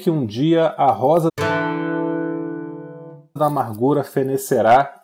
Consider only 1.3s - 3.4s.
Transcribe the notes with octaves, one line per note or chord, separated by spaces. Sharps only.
D3 E3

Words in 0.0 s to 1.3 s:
que um dia a rosa